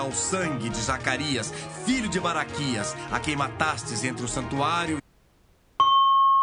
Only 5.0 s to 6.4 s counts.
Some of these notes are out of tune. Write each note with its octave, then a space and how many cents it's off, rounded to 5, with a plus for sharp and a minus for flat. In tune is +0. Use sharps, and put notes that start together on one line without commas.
C#6 -35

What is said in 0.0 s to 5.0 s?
ao sangue de Zacarias, filho de Baraquias, a quem matastes entre o santuário